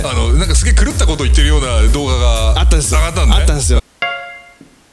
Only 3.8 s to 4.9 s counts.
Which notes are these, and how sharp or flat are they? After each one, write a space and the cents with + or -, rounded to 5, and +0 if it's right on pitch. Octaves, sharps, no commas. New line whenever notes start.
C#5 +0 F5 +0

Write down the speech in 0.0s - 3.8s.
あのなんかすげえ狂ったこと言ってるような動画があったんですよ上がったんだ、ね、あったんですよ。